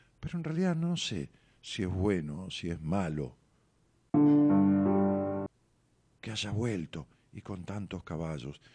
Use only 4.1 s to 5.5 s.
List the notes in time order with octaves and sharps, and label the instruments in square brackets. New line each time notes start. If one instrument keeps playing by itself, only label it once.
[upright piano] D3
G2
G3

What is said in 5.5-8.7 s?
que haya vuelto y con tantos caballos.